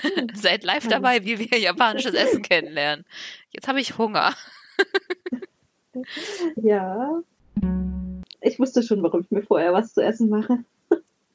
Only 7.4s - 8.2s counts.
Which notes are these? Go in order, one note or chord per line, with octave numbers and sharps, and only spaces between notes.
G#3
C#2 F#3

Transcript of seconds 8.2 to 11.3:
ich wusste schon, warum ich mir vorher was zu essen mache.